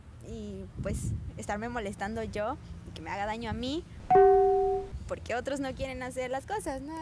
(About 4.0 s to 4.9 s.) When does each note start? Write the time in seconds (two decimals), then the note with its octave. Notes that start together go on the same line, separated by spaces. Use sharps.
4.10 G4 F#5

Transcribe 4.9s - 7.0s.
porque otros no quieren hacer las cosas, ¿no?